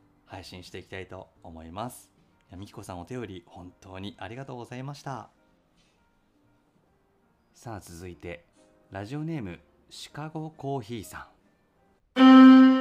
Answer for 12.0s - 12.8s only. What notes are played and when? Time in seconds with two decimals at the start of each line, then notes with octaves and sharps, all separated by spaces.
12.16 C4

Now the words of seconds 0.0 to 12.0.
配信していきたいと思います。やみきこさんお手より本当にありがとうございました。さあ続いてラジオネームシカゴコーヒーさん。